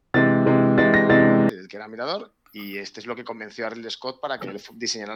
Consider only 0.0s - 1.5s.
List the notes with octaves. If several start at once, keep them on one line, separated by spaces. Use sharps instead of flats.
C3 E3 G#3 A6
C3 E3 G#3
C3 E3 G#3 A6
A#6
C3 E3 G#3 A6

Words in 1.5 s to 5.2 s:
y del que era mirador, y este es lo que convenció a Ridley Scott para que diseñara